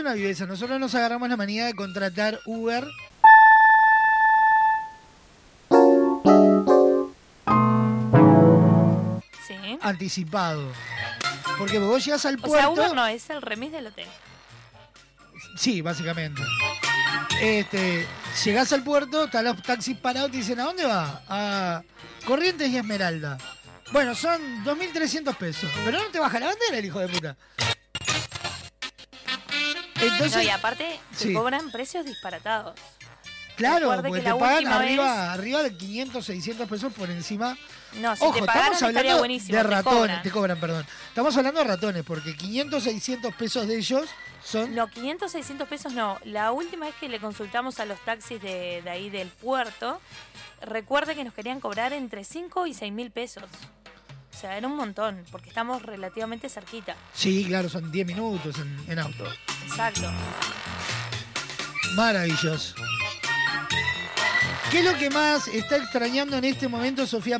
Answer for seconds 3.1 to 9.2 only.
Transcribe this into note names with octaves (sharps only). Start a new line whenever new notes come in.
A5 A6
C#4 F4 F#4 A#4 C#5 A5
G3 D4 F#4 G#4 D#5 E5
C#4 F#4 G#4 C5 D5
B2 A3 C6 D#6
A2 C#3 E3 F#3 D#4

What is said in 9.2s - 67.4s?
Sí. anticipado. Porque vos llegas al O puerto. sea, Uber no, es el remis del hotel. Sí, básicamente. Este, llegás al puerto, están los taxis parados y te dicen, ¿a dónde va? A Corrientes y Esmeralda. Bueno, son 2.300 pesos. Pero no te baja la bandera el hijo de puta. Entonces, no, y aparte te sí. cobran precios disparatados. claro, recuerde porque que te pagan arriba, vez- arriba de 500, 600 pesos por encima. No, si Ojo, te pagaran estamos hablando buenísimo. de te ratones, cobran. te cobran, perdón. Estamos hablando de ratones, porque 500, 600 pesos de ellos son... No, 500, 600 pesos no. La última vez que le consultamos a los taxis de, de ahí del puerto, recuerde que nos querían cobrar entre 5 y 6 mil pesos. O sea, era un montón, porque estamos relativamente cerquita. Sí, claro, son 10 minutos en, en auto. Exacto. Maravilloso. ¿Qué es lo que más está extrañando en este momento Sofía